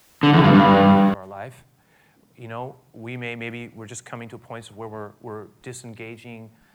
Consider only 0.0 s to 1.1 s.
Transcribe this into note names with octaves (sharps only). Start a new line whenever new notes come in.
D3
E2
G2
G2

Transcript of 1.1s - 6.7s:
our life, you know, we may maybe we're just coming to a point where we're, we're disengaging,